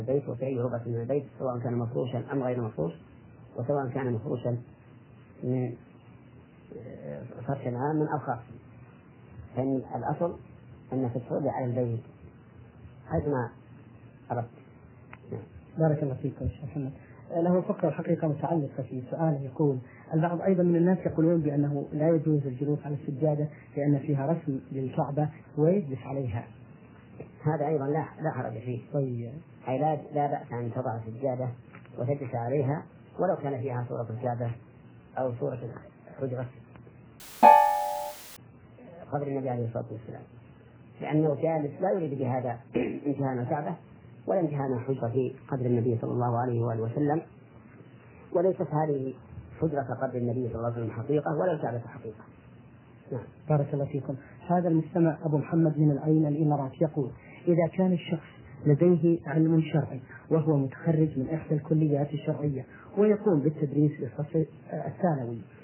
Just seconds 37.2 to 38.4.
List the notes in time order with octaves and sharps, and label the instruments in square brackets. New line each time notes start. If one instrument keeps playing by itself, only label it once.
[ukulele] D5 F#5 G#5 A5